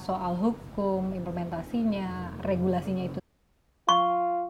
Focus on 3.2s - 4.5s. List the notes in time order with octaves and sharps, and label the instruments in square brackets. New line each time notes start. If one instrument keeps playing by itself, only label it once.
[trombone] F4 [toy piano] C#6